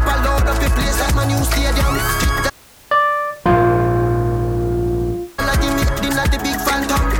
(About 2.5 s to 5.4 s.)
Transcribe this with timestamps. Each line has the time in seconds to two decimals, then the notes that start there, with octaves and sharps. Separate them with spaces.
2.91 D5
3.46 A#1 G#2 F3 F4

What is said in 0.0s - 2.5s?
a load up the place like my new stadium